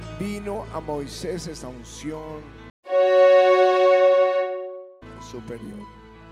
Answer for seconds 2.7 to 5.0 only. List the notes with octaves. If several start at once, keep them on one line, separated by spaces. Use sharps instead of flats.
F#4 C#5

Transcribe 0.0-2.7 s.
vino a Moisés esa unción